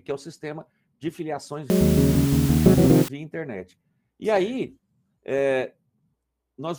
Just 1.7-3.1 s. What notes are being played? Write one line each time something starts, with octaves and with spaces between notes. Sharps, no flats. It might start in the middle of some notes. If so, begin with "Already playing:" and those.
Already playing: F#3 G#3
D#2
C#3
C#3
D#2
D#2
C3 F#3 G#3
E3 F#3
C3
D#3 F3